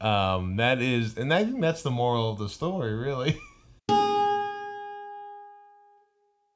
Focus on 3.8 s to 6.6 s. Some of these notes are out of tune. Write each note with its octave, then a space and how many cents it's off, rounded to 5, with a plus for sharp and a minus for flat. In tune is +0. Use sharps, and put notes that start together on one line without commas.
G#4 -25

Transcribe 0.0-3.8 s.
Um, that is, and I think that's the moral of the story, really.